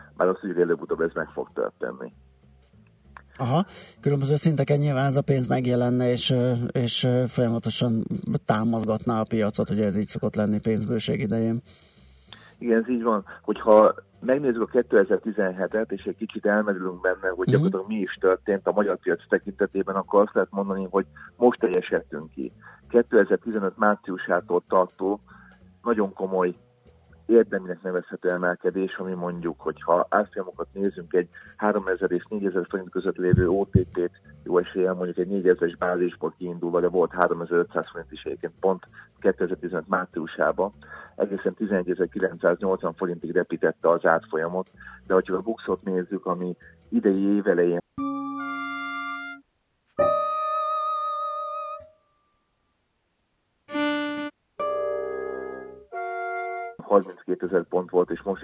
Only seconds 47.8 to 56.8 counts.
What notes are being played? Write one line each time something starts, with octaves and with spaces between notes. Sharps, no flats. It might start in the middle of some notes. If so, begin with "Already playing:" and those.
C#4 D6
F5
D5 D#5 D#6
D4
C2 G#4 D5
F#4 A#4 F5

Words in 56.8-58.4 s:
32 ezer pont volt, és most